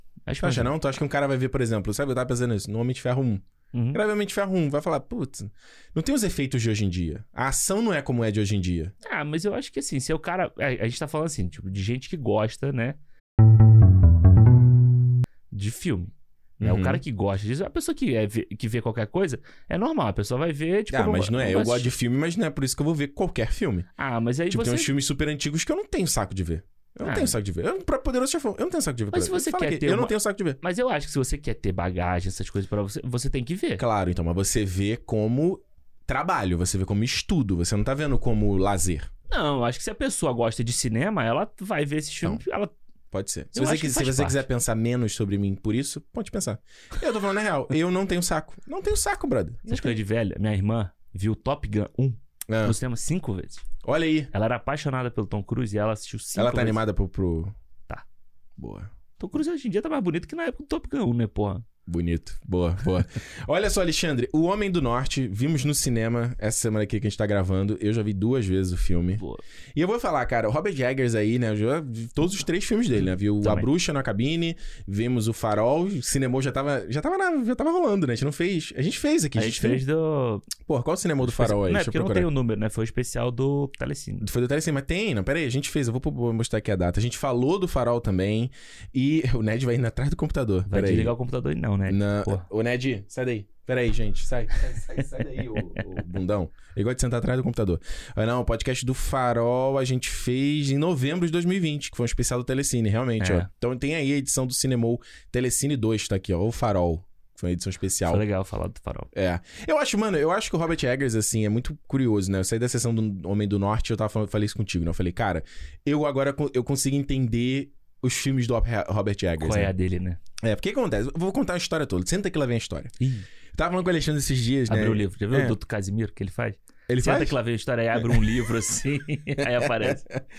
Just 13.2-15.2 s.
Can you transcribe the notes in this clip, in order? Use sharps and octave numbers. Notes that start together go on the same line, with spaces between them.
A2
A2
F#2
E2
F#2
A2
B2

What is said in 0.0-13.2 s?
Acho Tu acha não? Tu acha que um cara vai ver, por exemplo, sabe, eu tava pensando nisso, no Homem de Ferro 1. Uhum. De Ferro 1, vai falar, putz, não tem os efeitos de hoje em dia. A ação não é como é de hoje em dia. Ah, mas eu acho que assim, se é o cara. A, a gente tá falando assim, tipo, de gente que gosta, né?